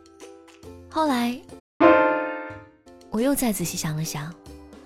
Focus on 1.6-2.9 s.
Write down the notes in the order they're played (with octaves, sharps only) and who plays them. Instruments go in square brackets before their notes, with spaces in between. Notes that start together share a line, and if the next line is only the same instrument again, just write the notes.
[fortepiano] D4 D#4 F4 A4 C5 F5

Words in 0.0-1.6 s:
后来，